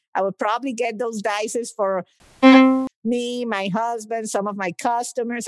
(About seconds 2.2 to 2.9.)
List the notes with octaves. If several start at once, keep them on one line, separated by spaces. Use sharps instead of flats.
C4